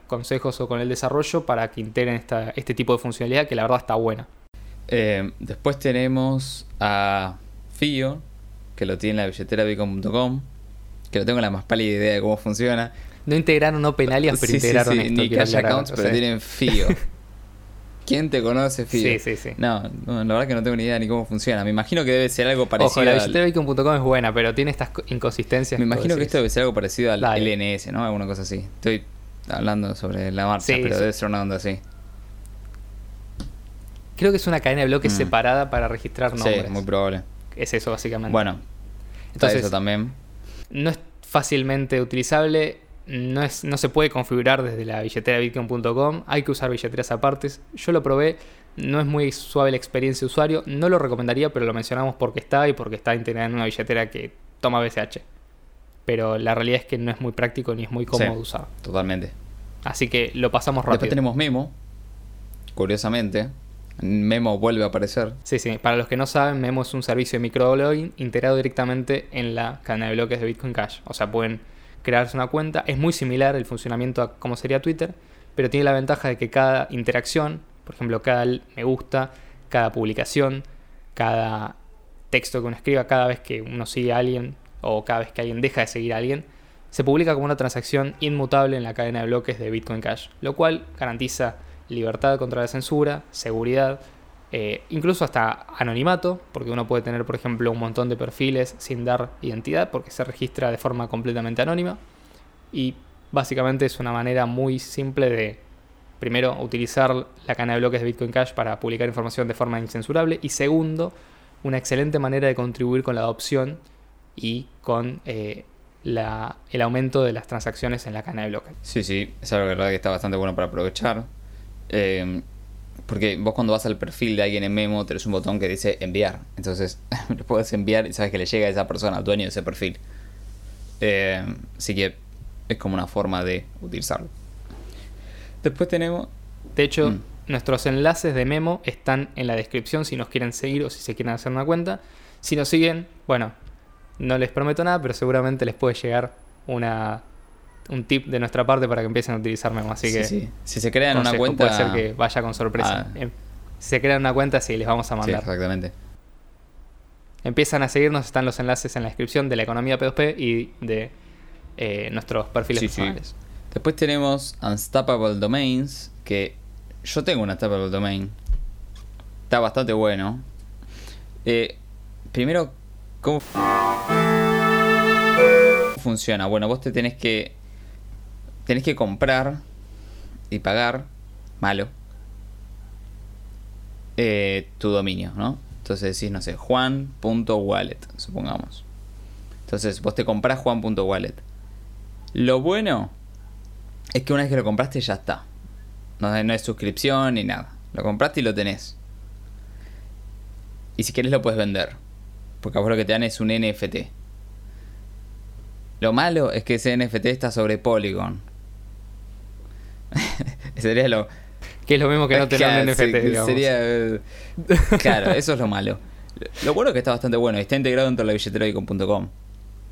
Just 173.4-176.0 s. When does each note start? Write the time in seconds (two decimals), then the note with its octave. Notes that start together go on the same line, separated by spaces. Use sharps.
173.55 G2 A#2 B3
174.08 E3 A3 G4 A4
175.37 F#3 B4 D6